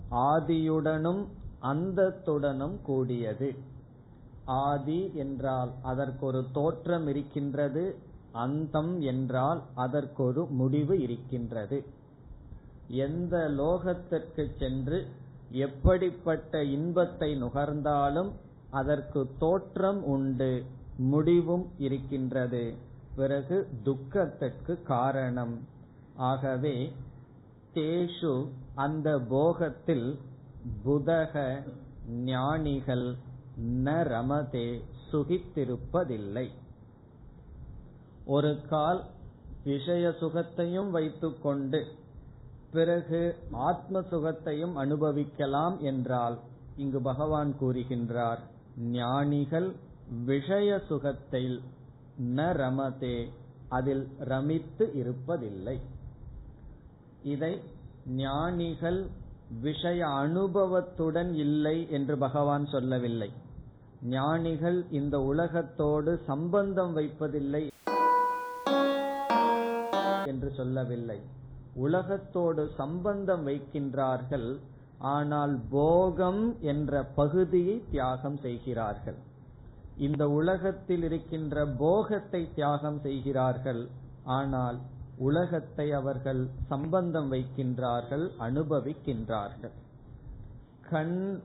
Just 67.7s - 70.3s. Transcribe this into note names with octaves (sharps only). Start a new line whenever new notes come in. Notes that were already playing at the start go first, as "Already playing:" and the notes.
B4
C#4
A#3
G3